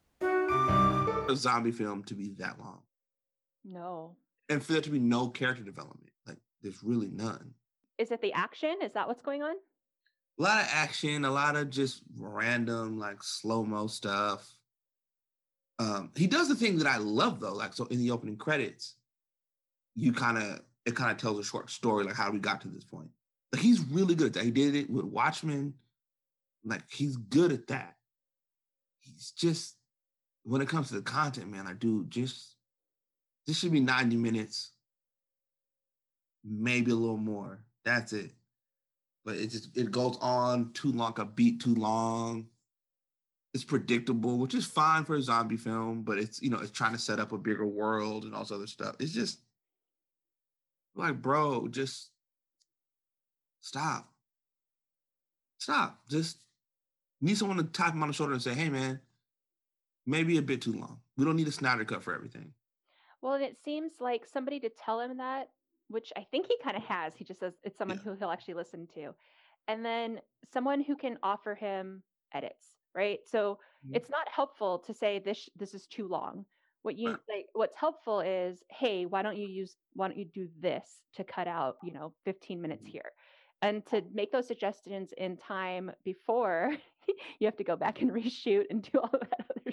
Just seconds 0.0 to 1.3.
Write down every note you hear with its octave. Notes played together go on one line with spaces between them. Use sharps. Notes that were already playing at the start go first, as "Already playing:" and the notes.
D#4 F#4
C3 D6 D7
C2 G3 D#4
A4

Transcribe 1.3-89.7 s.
a zombie film to be that long, No. and for there to be no character development. Like there's really none. Is it the action? Is that what's going on? a lot of action, a lot of just random like slow mo stuff. Um, he does the thing that I love though, like so in the opening credits, you kind of it kind of tells a short story like how we got to this point. Like he's really good at that. He did it with Watchmen. Like he's good at that. He's just when it comes to the content, man, like dude, just this should be 90 minutes, maybe a little more. That's it but it just it goes on too long, a beat too long. It's predictable, which is fine for a zombie film, but it's you know it's trying to set up a bigger world and all this other stuff. It's just like, bro, just stop, stop. Just need someone to tap him on the shoulder and say, "Hey, man, maybe a bit too long. We don't need a Snyder cut for everything." Well, and it seems like somebody to tell him that, which I think he kind of has. He just says it's someone Yeah. who he'll actually listen to. And then someone who can offer him edits, right? So Mhm. it's not helpful to say this this is too long. What you Right. like what's helpful is, hey, why don't you use why don't you do this to cut out, you know, 15 minutes Mhm. here? And to make those suggestions in time before you have to go back and reshoot and do all that other